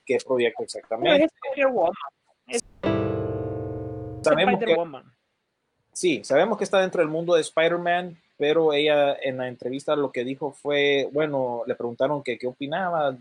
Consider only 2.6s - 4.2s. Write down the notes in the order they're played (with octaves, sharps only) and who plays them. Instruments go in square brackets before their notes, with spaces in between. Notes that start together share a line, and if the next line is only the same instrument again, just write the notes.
[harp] D#2 G#2 B2 [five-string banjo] G3 E4 [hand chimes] A4 C5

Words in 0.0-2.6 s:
qué proyecto exactamente. es Spider-Woman. Es